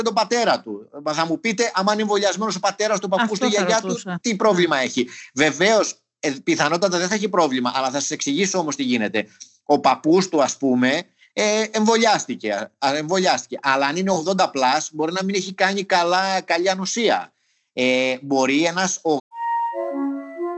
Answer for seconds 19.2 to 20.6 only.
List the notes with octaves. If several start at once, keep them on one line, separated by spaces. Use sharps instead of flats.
A#5
F4 C#5 E5
C#4
E5
F4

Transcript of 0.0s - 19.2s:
τον πατέρα του. Θα μου πείτε, άμα είναι εμβολιασμένος ο πατέρας του, παππού του, η γιαγιά του, τι πρόβλημα ναι. έχει. Βεβαίως, ε, πιθανότατα δεν θα έχει πρόβλημα, αλλά θα σας εξηγήσω όμως τι γίνεται ο παππούς του ας πούμε ε, εμβολιάστηκε, εμβολιάστηκε. Αλλά αν είναι 80 plus μπορεί να μην έχει κάνει καλά, καλή ανοσία. Ε, μπορεί ένας